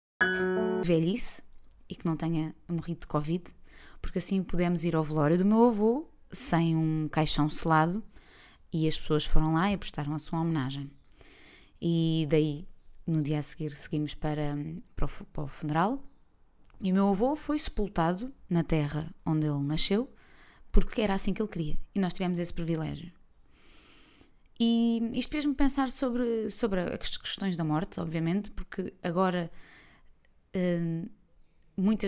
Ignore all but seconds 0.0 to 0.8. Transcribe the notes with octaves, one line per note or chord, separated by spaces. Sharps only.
F#3 F#6 G#6
F#3
A3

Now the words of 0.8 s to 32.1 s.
velhice e que não tenha morrido de covid, porque assim pudemos ir ao velório do meu avô sem um caixão selado e as pessoas foram lá e prestaram a sua homenagem. E daí no dia a seguir seguimos para, para, o, para o funeral e o meu avô foi sepultado na terra onde ele nasceu porque era assim que ele queria e nós tivemos esse privilégio. E isto fez-me pensar sobre, sobre as questões da morte, obviamente, porque agora uh, muita